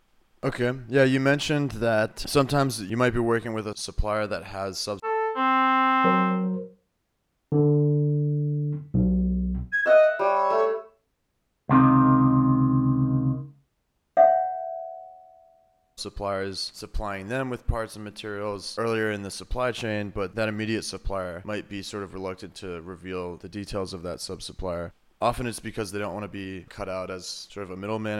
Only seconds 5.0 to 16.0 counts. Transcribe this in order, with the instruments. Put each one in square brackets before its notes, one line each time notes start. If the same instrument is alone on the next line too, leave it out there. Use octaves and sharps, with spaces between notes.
[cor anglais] A4
C4
[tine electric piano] F#3 A#4 C5
D3
B1
[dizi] G#6
[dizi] D#5 [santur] E5 F#5
[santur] G3 [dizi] C#5
[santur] A3
[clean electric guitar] C#2 C3 D#3
[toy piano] C#5 E5 F#5